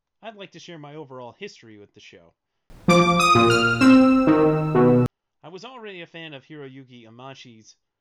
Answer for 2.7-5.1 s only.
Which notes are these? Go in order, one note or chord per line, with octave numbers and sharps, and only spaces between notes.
F3 D6
D#6
A#2
F6
C4 E6
D#3
B2